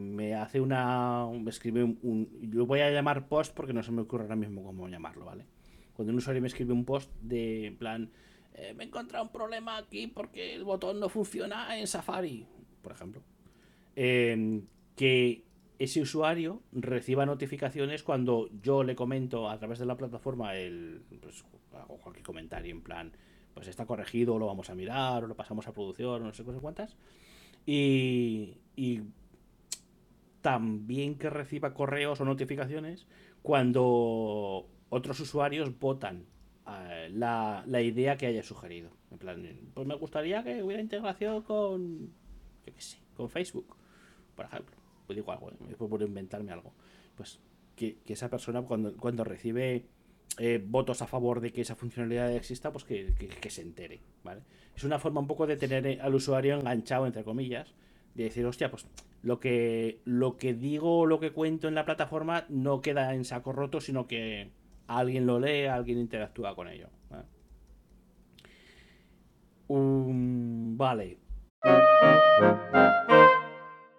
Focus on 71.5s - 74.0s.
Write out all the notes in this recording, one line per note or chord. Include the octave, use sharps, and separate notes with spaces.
C3 F#3 C#4 D#5
C3 D#3 A#3 C#4
G#2 F3 A#3
F#2 C#3 G#3 C4 D#4 F5
D#3 A#3 D#4 C5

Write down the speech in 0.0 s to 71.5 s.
me hace una. me escribe un, Yo voy a llamar post porque no se me ocurre ahora mismo cómo llamarlo, ¿vale? Cuando un usuario me escribe un post de en plan. Eh, me he encontrado un problema aquí porque el botón no funciona en Safari, por ejemplo. Em, que ese usuario reciba notificaciones cuando yo le comento a través de la plataforma el. Pues, hago cualquier comentario en plan. Pues está corregido, lo vamos a mirar, o lo pasamos a producción, no sé cuántas y, también que reciba correos o notificaciones cuando otros usuarios votan eh, la, idea que haya sugerido. En plan, pues me gustaría que hubiera integración con, yo qué sé, con Facebook, por ejemplo. Pues digo algo, ¿eh? puedo inventarme algo. Pues que, esa persona cuando, cuando recibe eh, votos a favor de que esa funcionalidad exista, pues que, se entere, ¿vale? Es una forma un poco de tener al usuario enganchado, entre comillas, de decir, hostia, pues lo que, lo que digo o lo que cuento en la plataforma no queda en saco roto, sino que alguien lo lee, alguien interactúa con ello. vale.